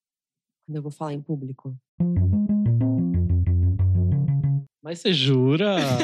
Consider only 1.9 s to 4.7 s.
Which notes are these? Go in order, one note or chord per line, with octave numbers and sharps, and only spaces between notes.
F3
F#2
G#3
G#3
A#2
C4
F3
F2
F2
F2
F#2
F#2
F3
C#3
C#3
C#3